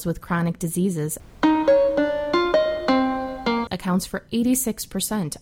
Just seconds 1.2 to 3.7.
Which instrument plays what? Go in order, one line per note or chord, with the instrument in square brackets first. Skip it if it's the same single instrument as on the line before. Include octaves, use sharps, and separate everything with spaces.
[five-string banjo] D#4
C#5
D4
F4
D#5
C4
A#3